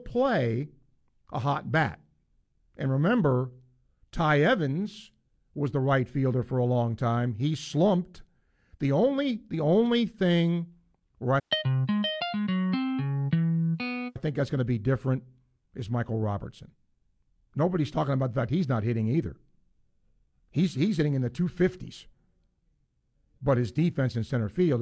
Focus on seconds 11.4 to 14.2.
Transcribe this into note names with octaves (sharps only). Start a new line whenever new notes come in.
D#5
C3
G#3
D#5
F5
G#3
F#3
C4
C#3
E3
B3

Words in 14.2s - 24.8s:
think that's going to be different is Michael Robertson. Nobody's talking about the fact he's not hitting either. He's he's hitting in the 250s. But his defense in center field